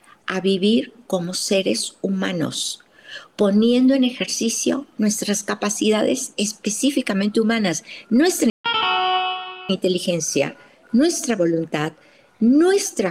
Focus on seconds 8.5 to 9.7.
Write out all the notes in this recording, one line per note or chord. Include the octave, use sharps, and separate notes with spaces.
A#4
A4
F#4